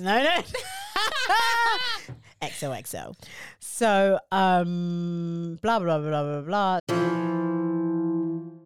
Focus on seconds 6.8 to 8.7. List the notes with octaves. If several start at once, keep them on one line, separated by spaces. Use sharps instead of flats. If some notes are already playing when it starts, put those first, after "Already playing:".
E3 F3